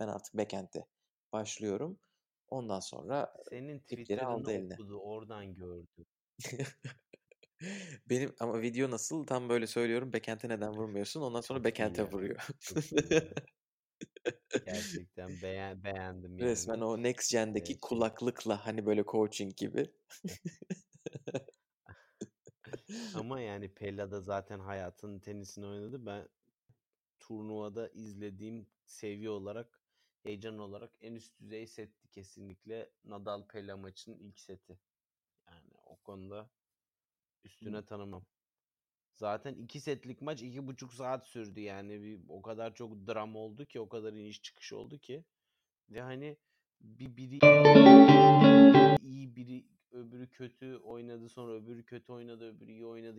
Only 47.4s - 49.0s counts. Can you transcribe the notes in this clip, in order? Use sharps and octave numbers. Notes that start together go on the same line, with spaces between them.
D3 D5
A4
A3 C#4
G4
D3 G4
A3 C#4
D3 G4